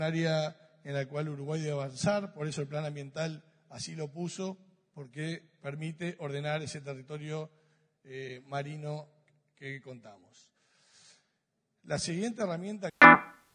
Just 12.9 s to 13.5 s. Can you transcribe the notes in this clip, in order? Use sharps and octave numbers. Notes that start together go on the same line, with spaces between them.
E3 B3 D4